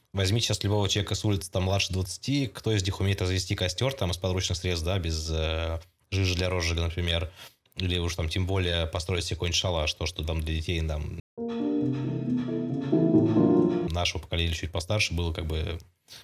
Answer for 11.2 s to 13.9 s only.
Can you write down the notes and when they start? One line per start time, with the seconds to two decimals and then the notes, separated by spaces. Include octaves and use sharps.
11.38 A#3
11.60 D4 G4
11.81 C3
12.04 E3 A3
12.25 B3
12.48 E4 A4
12.70 C#3
12.92 E3 A3
13.14 A2
13.36 F#3 A#3 D4 F4
13.57 F3